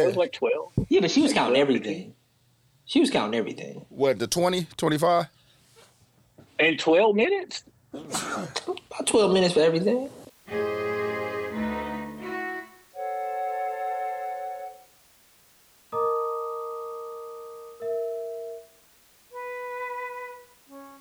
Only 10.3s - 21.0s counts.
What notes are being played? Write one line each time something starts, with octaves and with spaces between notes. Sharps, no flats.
F#2 A2 G4 G#4 C5 D#5
D2 A3 D#4 B4
E4 F#4
A4 C5 C#5 F#5
A#4 D#5 A5 A#5 D6 D#6
A#4 E5
B4
C#4